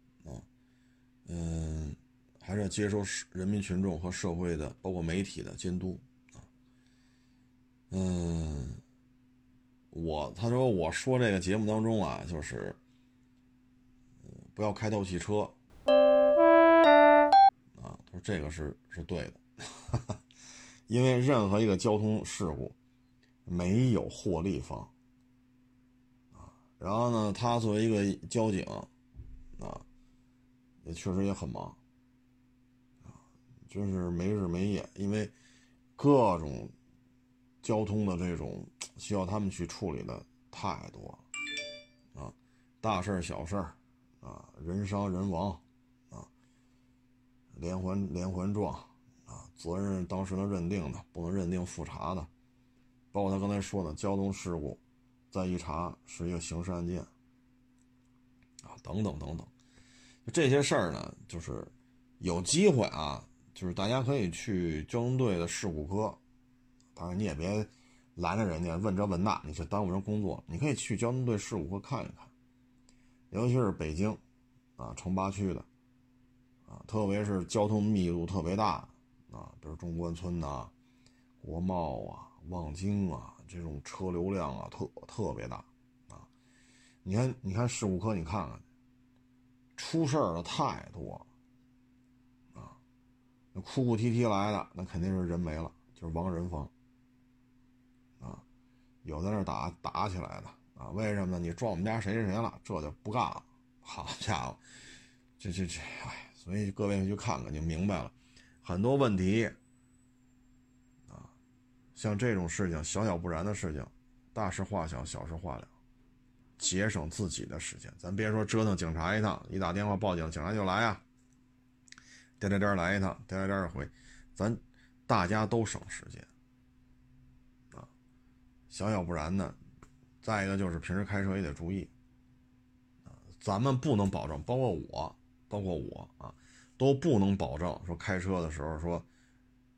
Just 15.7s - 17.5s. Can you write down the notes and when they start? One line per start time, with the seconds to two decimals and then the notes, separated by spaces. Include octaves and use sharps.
15.88 C4 D5
16.37 E4
16.84 D4 E5
17.32 G5